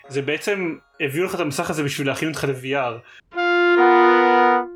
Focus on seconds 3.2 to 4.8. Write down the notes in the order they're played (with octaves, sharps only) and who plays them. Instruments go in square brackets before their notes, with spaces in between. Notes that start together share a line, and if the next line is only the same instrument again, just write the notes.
[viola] F4 [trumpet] F5
[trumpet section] B3 [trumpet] A#4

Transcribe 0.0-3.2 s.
זה בעצם הביאו לך את המסך הזה בשביל להכין אותך ל-VR.